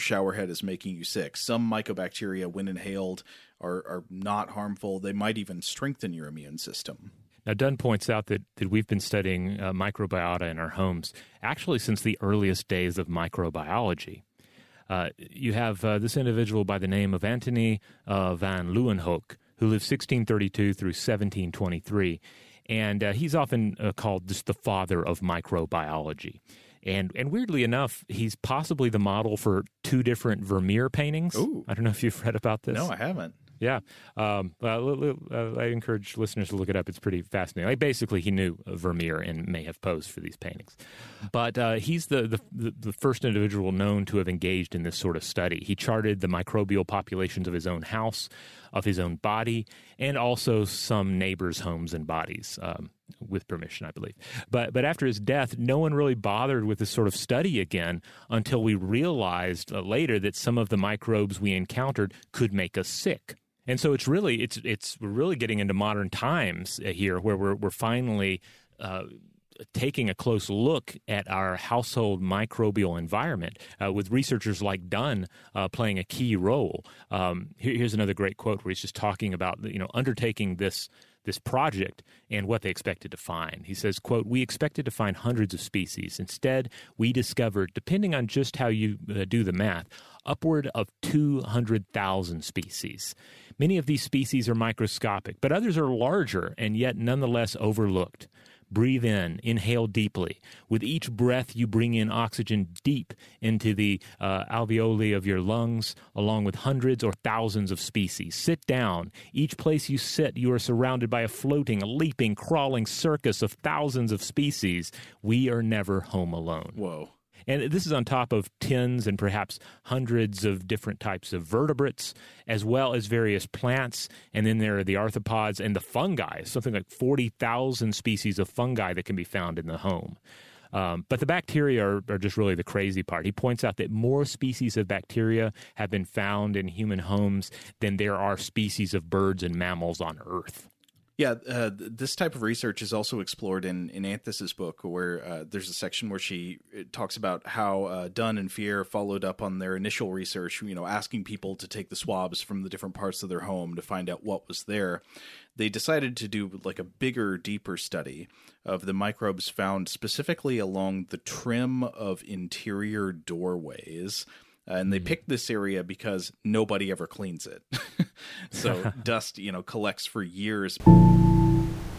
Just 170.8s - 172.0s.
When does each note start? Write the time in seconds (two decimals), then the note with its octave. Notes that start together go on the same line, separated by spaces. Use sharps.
170.86 G1 A#2 D3 F3 E4 A5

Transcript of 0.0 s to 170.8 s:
shower head is making you sick. Some mycobacteria, when inhaled, are, are not harmful. They might even strengthen your immune system. Now, Dunn points out that, that we've been studying uh, microbiota in our homes actually since the earliest days of microbiology. Uh, you have uh, this individual by the name of Antony uh, van Leeuwenhoek, who lived 1632 through 1723. And uh, he's often uh, called just the father of microbiology. And and weirdly enough, he's possibly the model for two different Vermeer paintings. Ooh. I don't know if you've read about this. No, I haven't. Yeah, um, uh, I encourage listeners to look it up. It's pretty fascinating. Like basically, he knew Vermeer and may have posed for these paintings, but uh, he's the, the the first individual known to have engaged in this sort of study. He charted the microbial populations of his own house, of his own body, and also some neighbors' homes and bodies. Um, with permission, I believe. But but after his death, no one really bothered with this sort of study again until we realized uh, later that some of the microbes we encountered could make us sick. And so it's really it's it's we're really getting into modern times uh, here where we're we're finally uh, taking a close look at our household microbial environment uh, with researchers like Dunn uh, playing a key role. Um, here, here's another great quote where he's just talking about you know undertaking this this project and what they expected to find. He says, quote, we expected to find hundreds of species. Instead, we discovered, depending on just how you uh, do the math, upward of 200,000 species. Many of these species are microscopic, but others are larger and yet nonetheless overlooked. Breathe in, inhale deeply. With each breath, you bring in oxygen deep into the uh, alveoli of your lungs, along with hundreds or thousands of species. Sit down. Each place you sit, you are surrounded by a floating, leaping, crawling circus of thousands of species. We are never home alone. Whoa. And this is on top of tens and perhaps hundreds of different types of vertebrates, as well as various plants. And then there are the arthropods and the fungi, something like 40,000 species of fungi that can be found in the home. Um, but the bacteria are, are, just really the crazy part. He points out that more species of bacteria have been found in human homes than there are species of birds and mammals on Earth. Yeah, uh, this type of research is also explored in in Anthes's book, where uh, there's a section where she talks about how uh, Dunn and Fierer followed up on their initial research. You know, asking people to take the swabs from the different parts of their home to find out what was there. They decided to do like a bigger, deeper study of the microbes found specifically along the trim of interior doorways uh, and they mm-hmm. picked this area because nobody ever cleans it. so dust, you know, collects for years